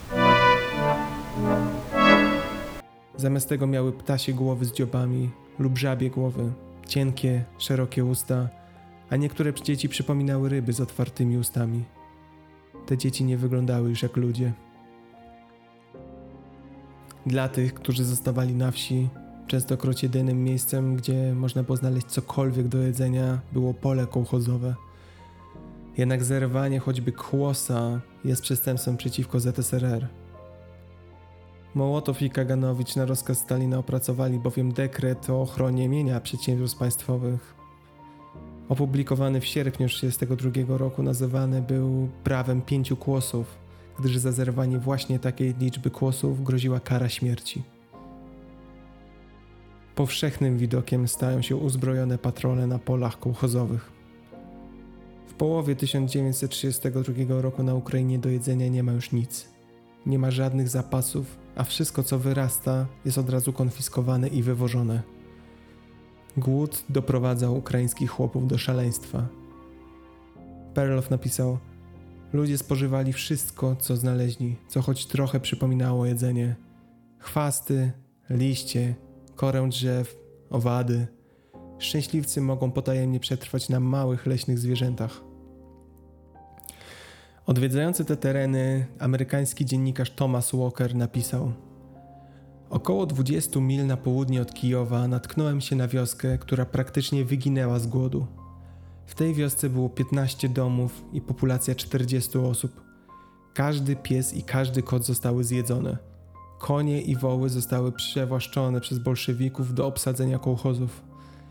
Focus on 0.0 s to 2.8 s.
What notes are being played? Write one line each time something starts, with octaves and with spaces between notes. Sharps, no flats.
B2 F#3 B3 E4 B4 D5
D3 A3 D4
B2 G#3 D4
E3 G#3 B3 D4 C#5 E5